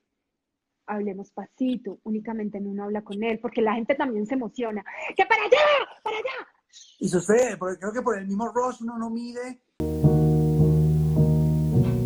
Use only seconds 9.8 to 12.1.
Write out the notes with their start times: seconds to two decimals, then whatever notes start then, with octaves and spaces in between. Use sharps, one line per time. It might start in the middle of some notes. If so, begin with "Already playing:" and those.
Already playing: D#2 D#3 A#3 D#4 F#4
10.03 D#2 D#3 A#3 D#4 F#4
10.59 D#2 D#3 A#3 D#4 F#4
11.16 D#2 D#3 A#3 D#4 F#4
11.72 B1 B2 F#3 A#3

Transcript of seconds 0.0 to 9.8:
hablemos pasito, únicamente en uno habla con él, porque la gente también se emociona. ¡Que para allá! ¡Para allá! Y sucede, porque creo que por el mismo rush uno no mide